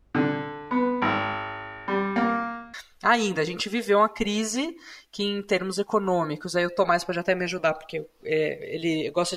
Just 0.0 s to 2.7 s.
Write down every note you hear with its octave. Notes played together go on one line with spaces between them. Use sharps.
D3
B3
G#1
G3
A#3